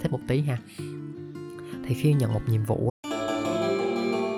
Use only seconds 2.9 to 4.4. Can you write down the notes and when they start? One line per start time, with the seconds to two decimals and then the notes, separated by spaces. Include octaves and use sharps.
3.04 D4
3.11 A2 E4
3.28 A2 D4
3.45 F3 E4
3.62 G3
3.79 A#2
3.96 G3
4.13 A3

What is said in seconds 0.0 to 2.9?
thích một tí ha. Thì khi nhận một nhiệm vụ